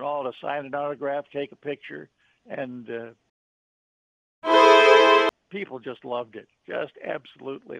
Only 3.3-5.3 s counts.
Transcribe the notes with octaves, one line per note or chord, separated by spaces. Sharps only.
E4 G#4 A4 C5